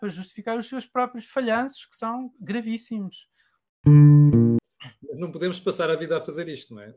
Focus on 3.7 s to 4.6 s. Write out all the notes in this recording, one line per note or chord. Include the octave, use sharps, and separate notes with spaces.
D3
A#2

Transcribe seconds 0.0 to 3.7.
para justificar os seus próprios falhanços, que são gravíssimos.